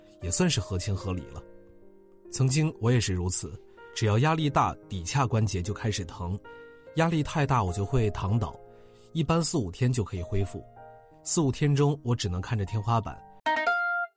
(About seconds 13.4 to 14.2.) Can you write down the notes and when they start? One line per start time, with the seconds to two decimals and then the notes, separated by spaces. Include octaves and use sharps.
13.46 D#4
13.56 D#4
13.66 F5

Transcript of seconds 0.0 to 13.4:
也算是合情合理了。曾经我也是如此，只要压力大，骶髂关节就开始疼，压力太大我就会躺倒，一般四五天就可以恢复，四五天中我只能看着天花板，